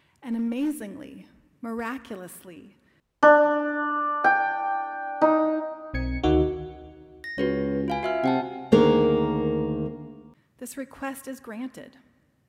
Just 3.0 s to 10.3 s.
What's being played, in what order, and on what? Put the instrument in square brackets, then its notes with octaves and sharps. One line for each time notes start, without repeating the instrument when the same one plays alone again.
[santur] D4
G5
D#4
[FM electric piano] B1 C4 G#6 C#7
D2 D#3 D#4 F#4
[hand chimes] A#6
[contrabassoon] C#2 [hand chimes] F#4 B4 C#5
[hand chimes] F4 F5 G#5
F#4 E5 F6
[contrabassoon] C3 [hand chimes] F#5 G5 A5
[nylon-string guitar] D2 D#3 A#3 G#4 A#4